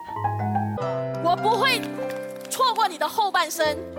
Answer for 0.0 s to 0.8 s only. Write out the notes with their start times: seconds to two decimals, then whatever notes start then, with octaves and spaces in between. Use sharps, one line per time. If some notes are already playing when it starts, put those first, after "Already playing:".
Already playing: A#5
0.08 A5
0.16 G#2
0.24 G#5
0.39 G#3 F#5
0.55 G5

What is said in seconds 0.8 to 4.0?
我不会错过你的后半生，